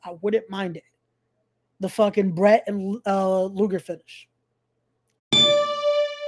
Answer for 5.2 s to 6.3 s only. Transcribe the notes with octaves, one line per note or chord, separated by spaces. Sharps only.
D5 D6